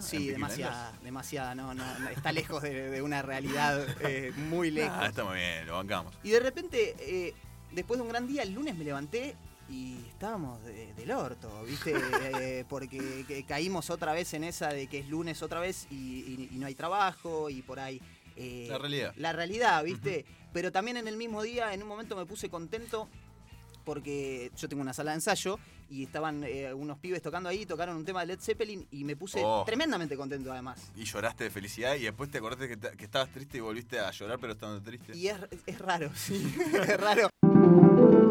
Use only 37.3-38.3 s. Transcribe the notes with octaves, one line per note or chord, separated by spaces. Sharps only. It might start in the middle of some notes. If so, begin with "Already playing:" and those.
G3
G3
F3
F3
G3
B3
A3
A3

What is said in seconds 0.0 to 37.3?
Sí, demasiada, demasiada, no, no, no, está lejos de, de una realidad eh, muy lejos. Ah, está muy bien, lo bancamos. Y de repente, eh, después de un gran día, el lunes me levanté y estábamos de- del orto, ¿viste? Eh, porque que- caímos otra vez en esa de que es lunes otra vez y, y- y no hay trabajo y por ahí... eh, La realidad. La realidad, ¿viste? Pero también en el mismo día, en un momento me puse contento porque yo tengo una sala de ensayo y estaban eh, unos pibes tocando ahí, tocaron un tema de Led Zeppelin y me puse Oh. tremendamente contento además. Y lloraste de felicidad y después te acordaste que, ta- que estabas triste y volviste a llorar, pero estando triste. Y es, es raro, sí, es raro.